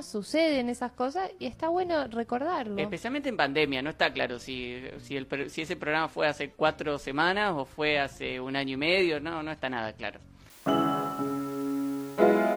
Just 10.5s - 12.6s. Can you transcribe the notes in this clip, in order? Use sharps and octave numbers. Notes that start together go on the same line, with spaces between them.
G#1 C#3 E3 E6 F#7
C#3
F#3 G#3 B3 E4 F4 F5